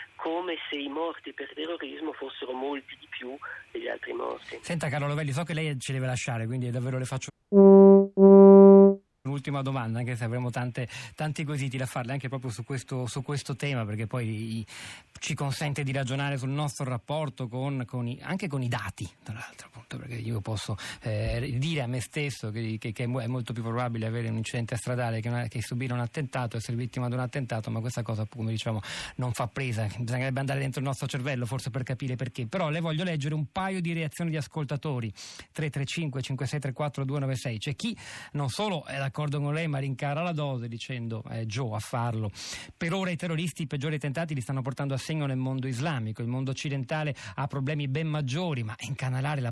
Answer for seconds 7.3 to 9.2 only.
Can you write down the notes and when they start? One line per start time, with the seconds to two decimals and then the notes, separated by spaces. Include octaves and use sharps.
7.54 G3
8.19 G3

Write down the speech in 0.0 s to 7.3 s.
come se i morti per terrorismo fossero molti di più degli altri morti. Senta Carlo Lovelli, so che lei ci deve lasciare, quindi davvero le faccio